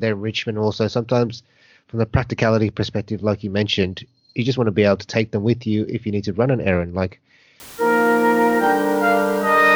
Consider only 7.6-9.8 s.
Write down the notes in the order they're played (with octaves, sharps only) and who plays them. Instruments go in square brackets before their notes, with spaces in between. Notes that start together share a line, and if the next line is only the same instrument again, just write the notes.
[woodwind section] F3 A#3 D#4 A#4
[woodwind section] D3 G3 D4 G4 A#4 [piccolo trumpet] G5
[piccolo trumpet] F5
[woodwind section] D3 G3 D4 G4 A#4 [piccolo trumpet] D#5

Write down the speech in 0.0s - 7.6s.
their enrichment also sometimes from the practicality perspective like you mentioned you just want to be able to take them with you if you need to run an errand like